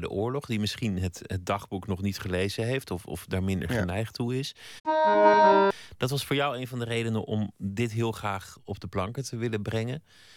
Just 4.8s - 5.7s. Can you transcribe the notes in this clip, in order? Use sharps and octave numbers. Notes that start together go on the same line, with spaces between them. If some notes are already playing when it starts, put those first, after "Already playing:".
D#4
G#3
D#4
G3